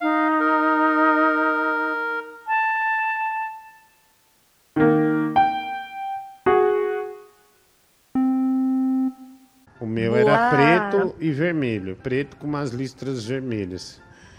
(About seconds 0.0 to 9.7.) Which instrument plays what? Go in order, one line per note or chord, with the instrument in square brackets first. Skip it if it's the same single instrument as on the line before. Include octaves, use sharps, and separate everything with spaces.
[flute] D#4 [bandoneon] F5
[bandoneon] A#4
[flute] A5
[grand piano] D#3 A#3
G5
F#4 G#4
[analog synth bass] C4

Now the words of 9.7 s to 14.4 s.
O meu Boa. era preto e vermelho. Preto com umas listras vermelhas.